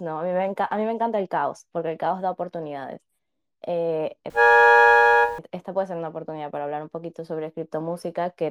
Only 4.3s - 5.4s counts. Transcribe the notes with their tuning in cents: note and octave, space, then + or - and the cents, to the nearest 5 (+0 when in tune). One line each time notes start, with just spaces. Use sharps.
A#4 +25 D5 +0 G#5 +0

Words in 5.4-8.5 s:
esta puede ser una oportunidad para hablar un poquito sobre criptomúsica, que